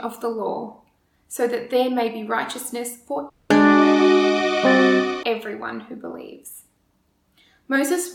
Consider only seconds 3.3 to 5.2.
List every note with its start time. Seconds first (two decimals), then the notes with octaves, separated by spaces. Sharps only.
3.50 G#3 D4 F#4 D#5 G#5 D6
4.63 G3 C4 A6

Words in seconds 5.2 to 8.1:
everyone who believes. Moses